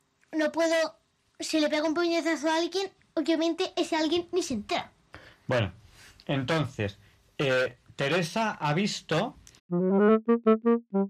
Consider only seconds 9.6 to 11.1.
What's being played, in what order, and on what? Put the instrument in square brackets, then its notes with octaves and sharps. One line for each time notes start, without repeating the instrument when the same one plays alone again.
[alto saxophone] F3
F#3
G3
G#3
A3
A#3
A3
A#3
G3